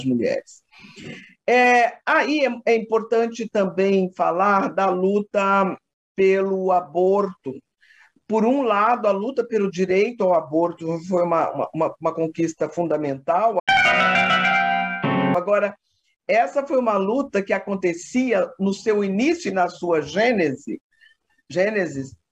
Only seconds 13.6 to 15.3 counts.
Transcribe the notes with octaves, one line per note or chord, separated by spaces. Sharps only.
G5
F#5
F#3 B3 D#5 F5
E5 F#5
F5 G5
E5 F#5
F5 G5
C#3 F#3 A3 C4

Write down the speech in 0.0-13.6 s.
mulheres. É, aí é, é importante também falar da luta pelo aborto. Por um lado, a luta pelo direito ao aborto foi uma, uma, uma conquista fundamental.